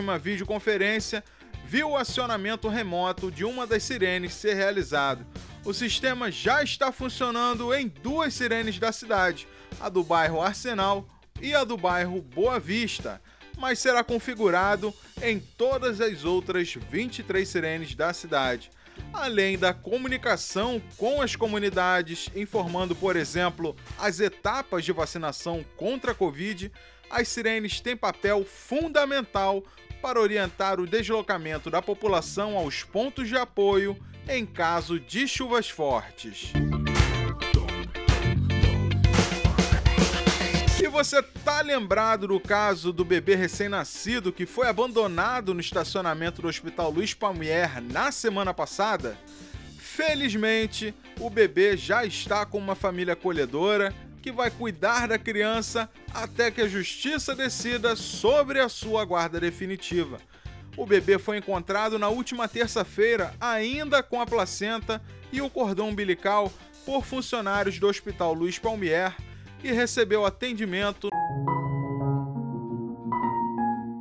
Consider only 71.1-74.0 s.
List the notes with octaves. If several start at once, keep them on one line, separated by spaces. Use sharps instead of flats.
E3 G#5
C#3
E3 B5
C#3
C#3
C#3
C#3
A#3
A#2
A#2
A#3
A#2
B5
A#2 A#5
A#2
A#3 G#5
A#3